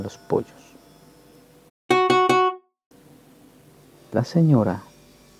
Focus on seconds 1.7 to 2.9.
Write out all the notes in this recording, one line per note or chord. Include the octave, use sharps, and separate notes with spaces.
F#4
F#4
F#4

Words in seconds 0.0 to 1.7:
los pollos.